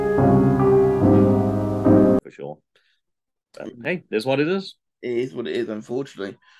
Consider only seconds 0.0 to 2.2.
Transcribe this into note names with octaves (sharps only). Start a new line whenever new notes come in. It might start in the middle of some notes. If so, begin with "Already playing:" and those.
Already playing: C#2 G3 C#4 G#4
C#2 C3 G3 C#4 F4 G4
G4
A#1 G#2 G3 C4 D#4
A#1 G#2 G3 C4 D#4